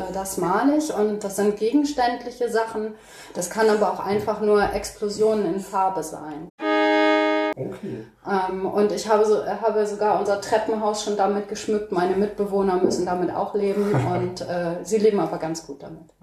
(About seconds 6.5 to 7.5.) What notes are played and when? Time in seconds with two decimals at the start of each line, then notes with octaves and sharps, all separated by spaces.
6.62 D#4 G#4